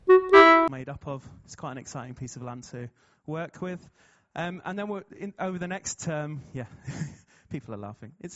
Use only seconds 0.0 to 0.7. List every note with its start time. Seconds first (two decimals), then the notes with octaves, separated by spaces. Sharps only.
0.09 F#4
0.33 E4 G4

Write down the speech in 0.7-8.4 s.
made up of. It's quite an exciting piece of land to work with. Um, and then in, over the next term, yeah, people are laughing. It's